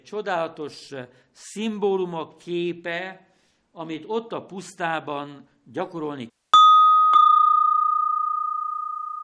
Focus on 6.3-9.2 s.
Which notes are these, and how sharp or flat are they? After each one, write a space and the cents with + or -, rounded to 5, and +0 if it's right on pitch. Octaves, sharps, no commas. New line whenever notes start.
D#6 +10
D#6 -30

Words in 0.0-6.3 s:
csodálatos eh, szimbóluma, képe, amit ott a pusztában gyakorolni